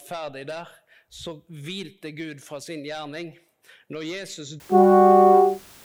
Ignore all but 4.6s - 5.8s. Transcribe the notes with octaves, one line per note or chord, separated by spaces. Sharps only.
G3 F#4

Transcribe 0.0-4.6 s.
ferdig der, så hvilte Gud fra sin gjerning. Når Jesus